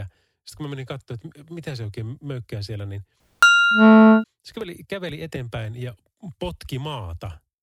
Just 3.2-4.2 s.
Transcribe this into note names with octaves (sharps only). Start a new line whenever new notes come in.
F6
A3